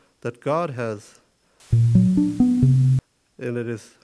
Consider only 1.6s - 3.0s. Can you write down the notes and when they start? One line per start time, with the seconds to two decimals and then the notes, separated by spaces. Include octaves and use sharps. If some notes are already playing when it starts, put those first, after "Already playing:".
1.72 A#2
1.95 F#3
2.17 D4
2.40 B3
2.62 C3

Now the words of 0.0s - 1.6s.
that God has,